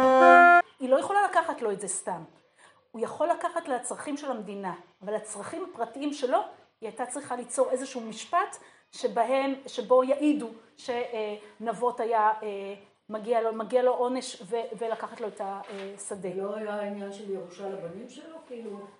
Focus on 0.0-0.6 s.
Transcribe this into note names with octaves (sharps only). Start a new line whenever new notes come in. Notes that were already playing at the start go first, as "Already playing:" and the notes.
Already playing: C4
F4